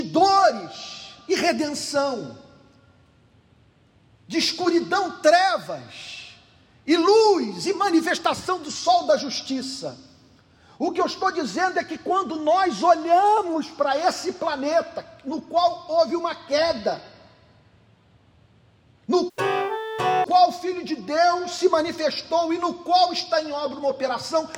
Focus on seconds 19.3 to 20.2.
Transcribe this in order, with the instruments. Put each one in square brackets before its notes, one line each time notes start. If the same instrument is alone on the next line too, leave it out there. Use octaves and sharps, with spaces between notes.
[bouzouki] D3 F#3 B3 F#4 [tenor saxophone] G4
[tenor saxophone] A4
[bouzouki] D3 F#3 B3 F#4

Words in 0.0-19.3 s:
dores e redenção, de escuridão, trevas, e luz e manifestação do sol da justiça o que eu estou dizendo é que quando nós olhamos para esse planeta, no qual houve uma queda, no